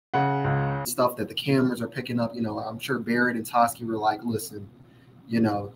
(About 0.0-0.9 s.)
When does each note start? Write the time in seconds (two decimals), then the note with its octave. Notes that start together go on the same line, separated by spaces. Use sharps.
0.14 C#3 F#5
0.44 C#2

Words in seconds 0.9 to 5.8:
stuff that the cameras are picking up. You know, I'm sure Barrett and Tauskie were like, listen, you know,